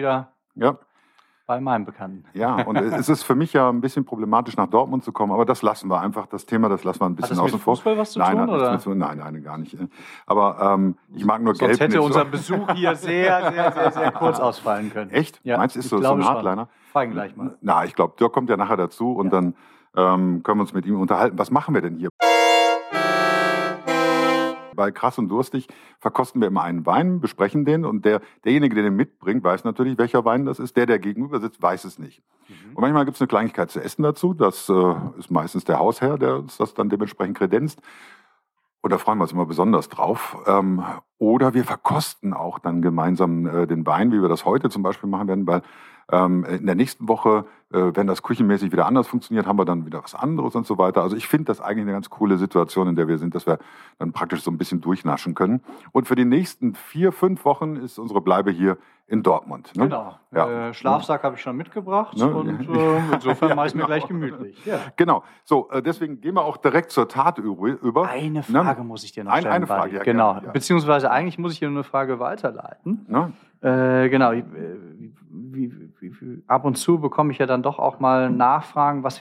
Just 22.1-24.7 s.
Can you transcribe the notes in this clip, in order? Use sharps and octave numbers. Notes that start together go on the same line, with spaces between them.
E4 A#4 B4 C#5 F5
D#3 F3 F#3 E4 G4 A4
E3 C4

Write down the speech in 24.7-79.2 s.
Bei Krass und Durstig verkosten wir immer einen Wein, besprechen den und der, derjenige, der den mitbringt, weiß natürlich, welcher Wein das ist. Der, der gegenüber sitzt, weiß es nicht. Mhm. Und manchmal gibt es eine Kleinigkeit zu essen dazu. Das äh, ist meistens der Hausherr, der uns das dann dementsprechend kredenzt. Und da freuen wir uns immer besonders drauf. Ähm, oder wir verkosten auch dann gemeinsam äh, den Wein, wie wir das heute zum Beispiel machen werden, weil ähm, in der nächsten Woche, äh, wenn das küchenmäßig wieder anders funktioniert, haben wir dann wieder was anderes und so weiter. Also ich finde das eigentlich eine ganz coole Situation, in der wir sind, dass wir dann praktisch so ein bisschen durchnaschen können. Und für die nächsten vier, fünf Wochen ist unsere Bleibe hier in Dortmund. Ne? Genau. Ja. Äh, Schlafsack habe ich schon mitgebracht Ne? und äh, insofern Ja, mache ich mir genau. gleich gemütlich. Ja. Genau. So, äh, deswegen gehen wir auch direkt zur Tat über. Eine Ne? Frage muss ich dir noch stellen. eine Frage, ja, genau. ja. Beziehungsweise eigentlich muss ich dir nur eine Frage weiterleiten. Äh, genau. Wie, wie, wie, ab und zu bekomme ich ja dann doch auch mal Nachfragen, was